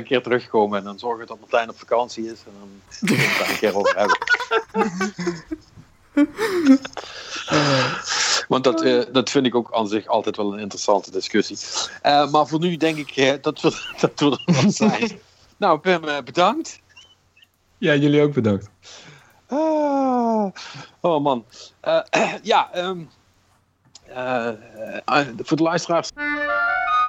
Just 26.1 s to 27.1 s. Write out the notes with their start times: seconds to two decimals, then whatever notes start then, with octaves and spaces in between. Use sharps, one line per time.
26.19 D4
26.36 D5
26.49 F5
26.68 F#5
26.87 D#6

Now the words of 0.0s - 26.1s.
een keer terugkomen en dan zorgen we dat Martijn op vakantie is. En dan kunnen we het daar een keer over hebben. Want dat, uh, dat vind ik ook aan zich altijd wel een interessante discussie. Uh, maar voor nu denk ik uh, dat, we, dat we er wat zijn. nou, Pim, bedankt. Ja, jullie ook bedankt. Ah, oh man. ja, um, voor de luisteraars